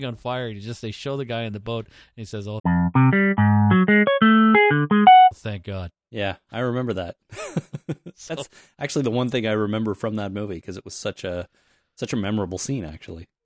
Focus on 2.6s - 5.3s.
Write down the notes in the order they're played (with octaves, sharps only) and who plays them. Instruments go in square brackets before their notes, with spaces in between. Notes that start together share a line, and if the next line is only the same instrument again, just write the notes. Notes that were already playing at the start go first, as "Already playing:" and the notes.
[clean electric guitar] F2
C3
G3
G#2
F#3
G#3
C#5
A3
G#4
D3
G#3
F#5